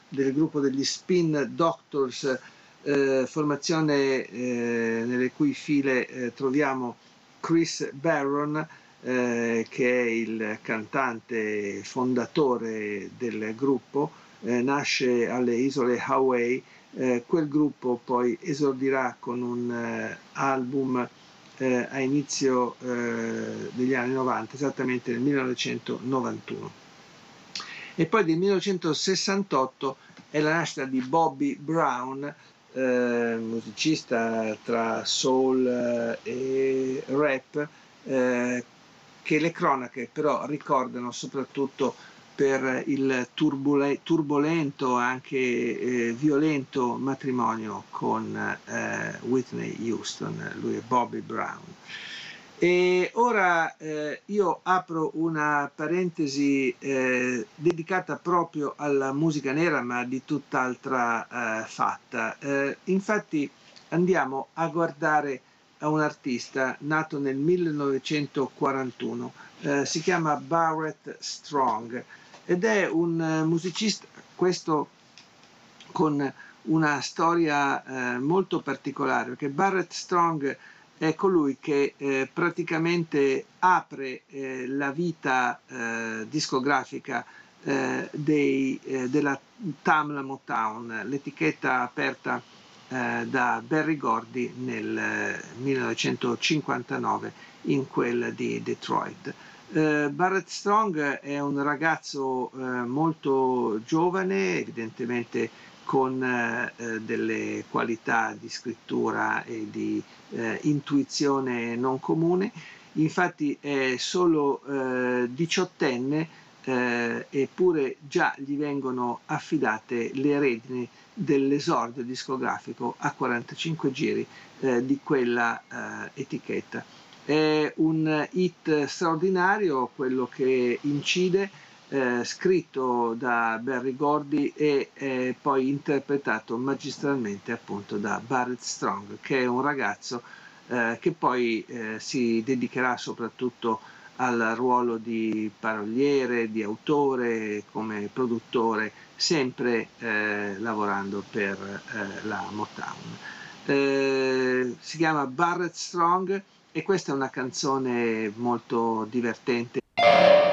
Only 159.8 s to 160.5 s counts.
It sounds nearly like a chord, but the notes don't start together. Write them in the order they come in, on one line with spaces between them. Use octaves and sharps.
F5 D5 C#5